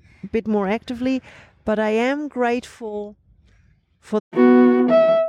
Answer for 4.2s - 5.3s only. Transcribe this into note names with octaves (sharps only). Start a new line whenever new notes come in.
B3 F#4
E5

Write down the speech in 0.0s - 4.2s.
a bit more actively. But I am grateful for